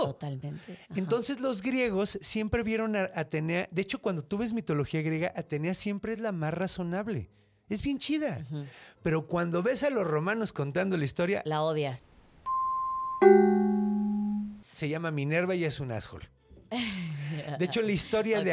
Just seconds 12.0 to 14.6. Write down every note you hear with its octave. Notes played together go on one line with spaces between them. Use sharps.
C6
G#3 F#4 G4